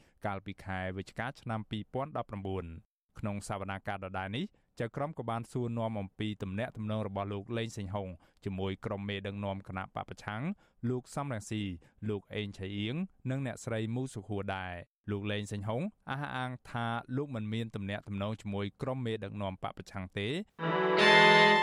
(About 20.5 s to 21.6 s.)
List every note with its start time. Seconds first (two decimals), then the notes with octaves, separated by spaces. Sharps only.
20.63 D3 E3 F#3
20.98 G#3 A5 C6